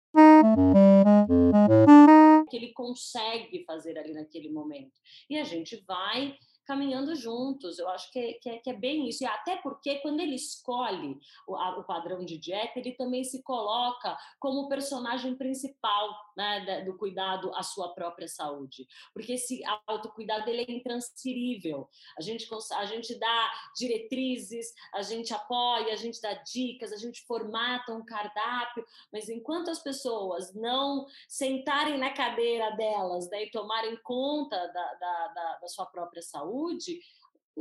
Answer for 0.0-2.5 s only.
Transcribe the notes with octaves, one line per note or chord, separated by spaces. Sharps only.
D#4
A3
F#2
G3
G#3
F2
G#3
A2
D4
D#4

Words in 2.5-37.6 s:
que ele consegue fazer ali naquele momento. E a gente vai caminhando juntos. Eu acho que é, que é, que é bem isso. E até porque, quando ele escolhe o, a, o, padrão de dieta, ele também se coloca como personagem principal né, do cuidado à sua própria saúde. Porque esse autocuidado ele é intransferível. A gente, a gente dá diretrizes, a gente apoia, a gente dá dicas, a gente formata um cardápio, mas enquanto as pessoas não sentarem na cadeira delas né, e tomarem conta da, da, da, da sua própria saúde, saúde,